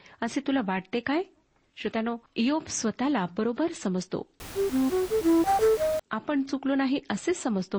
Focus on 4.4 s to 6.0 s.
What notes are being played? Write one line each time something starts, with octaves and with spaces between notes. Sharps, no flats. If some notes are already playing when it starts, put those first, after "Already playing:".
G4
C4
F#4
A4
E4
G5
A4
D#5